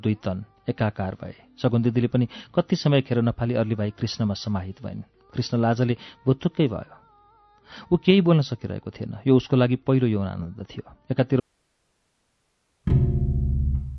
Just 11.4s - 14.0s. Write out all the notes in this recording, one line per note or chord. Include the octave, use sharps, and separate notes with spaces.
E1 C#2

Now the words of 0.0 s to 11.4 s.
दुई तन एकाकार भए। सगुन दिदीले पनि कति समय खेर नफाली अर्ली भाइ कृष्णमा समाहित भइन्। कृष्ण लाजले भुत्तुक्कै भयो। ऊ केही बोल्न सकिरहेको थिएन। यो उसको लागि पहिलो यौन आनन्द थियो। एकातिर